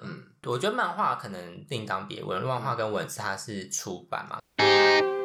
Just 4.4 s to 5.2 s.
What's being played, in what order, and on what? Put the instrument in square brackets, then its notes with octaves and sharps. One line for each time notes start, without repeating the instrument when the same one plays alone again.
[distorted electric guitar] D#4 G#4 [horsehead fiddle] G4 C5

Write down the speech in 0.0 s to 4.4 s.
嗯，我觉得漫画可能另当别论，漫画跟文字它是出版嘛。